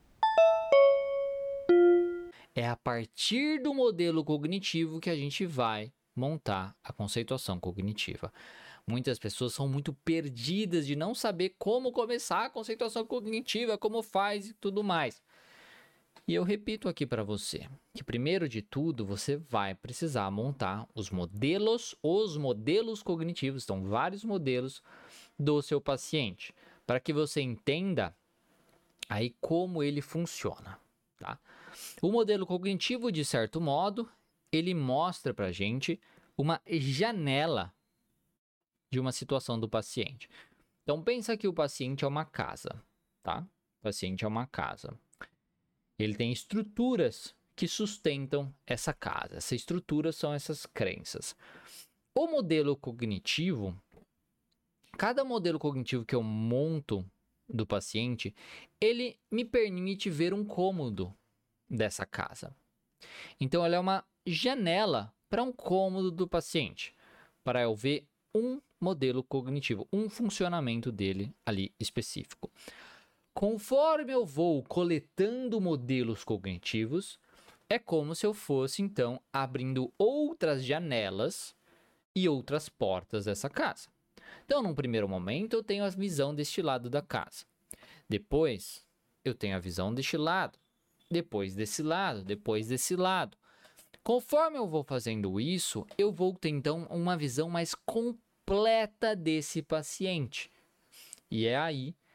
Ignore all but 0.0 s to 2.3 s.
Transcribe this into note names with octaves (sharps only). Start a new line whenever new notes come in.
A5
E5
C#5
F4